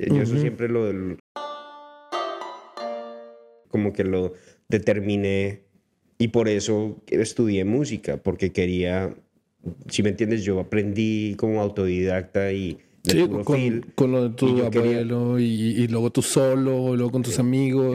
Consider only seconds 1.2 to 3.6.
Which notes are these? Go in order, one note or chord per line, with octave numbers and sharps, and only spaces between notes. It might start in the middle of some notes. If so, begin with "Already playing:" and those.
D4
F4 G4 C#5 D#5 E5
B5
A#3 D5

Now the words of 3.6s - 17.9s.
como que lo determiné y por eso estudié música, porque quería, si me entiendes, yo aprendí como autodidacta y Sí, con, feel. con lo de tu y yo quería- abuelo y, y luego tú solo, luego con tus amigos.